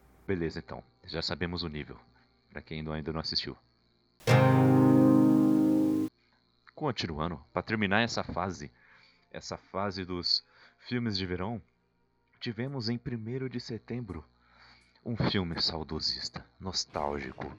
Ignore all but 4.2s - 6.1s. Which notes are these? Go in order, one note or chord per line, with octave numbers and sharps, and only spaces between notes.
G#2 C3 D#3